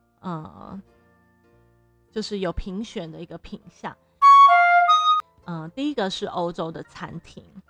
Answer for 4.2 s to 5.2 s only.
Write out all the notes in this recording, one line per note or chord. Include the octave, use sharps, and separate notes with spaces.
C#6
F5
D#6